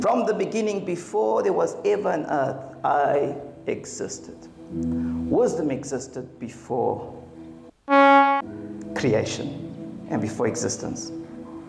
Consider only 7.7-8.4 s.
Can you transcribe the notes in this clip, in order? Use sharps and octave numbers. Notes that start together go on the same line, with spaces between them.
C#4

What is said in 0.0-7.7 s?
From the beginning, before there was ever an earth, I existed. Wisdom existed before